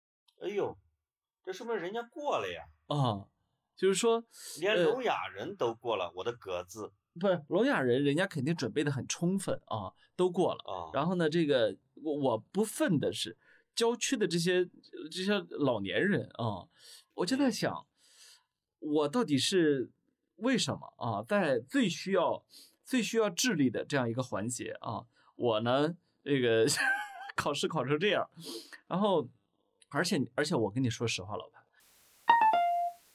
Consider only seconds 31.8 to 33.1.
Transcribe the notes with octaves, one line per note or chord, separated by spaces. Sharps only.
A#5
A5
F5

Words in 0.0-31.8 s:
哎呦，这说明人家过了呀！啊，就是说，连聋哑人都过了我的格子。不是聋哑人，人家肯定准备的很充分啊，都过了。啊，然后呢，这个我我不愤的是。郊区的这些这些老年人啊，我就在想，我到底是为什么啊，在最需要最需要智力的这样一个环节啊，我呢这个考试考成这样，然后而且而且我跟你说实话，老潘，